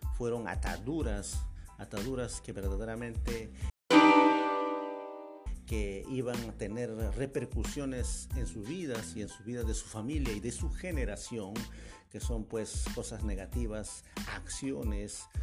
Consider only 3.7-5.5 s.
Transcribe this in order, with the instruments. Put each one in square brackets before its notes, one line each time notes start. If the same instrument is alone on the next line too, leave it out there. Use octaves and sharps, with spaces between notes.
[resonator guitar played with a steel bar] D4 D#4 G4 B4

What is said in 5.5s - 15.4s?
que iban a tener repercusiones en sus vidas y en su vida de su familia y de su generación, que son pues cosas negativas, acciones,